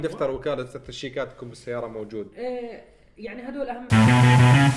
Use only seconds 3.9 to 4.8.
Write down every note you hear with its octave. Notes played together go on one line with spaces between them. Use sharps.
A2
B2
B2
B2
C#3